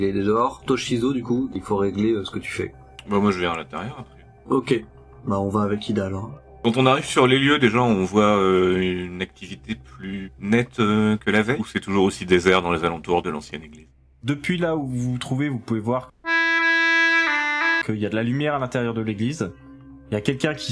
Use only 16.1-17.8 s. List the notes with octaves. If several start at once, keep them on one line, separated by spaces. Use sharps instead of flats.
E4
E4
D4
E4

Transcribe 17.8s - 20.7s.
qu'il y a de la lumière à l'intérieur de l'église. Il y a quelqu'un qui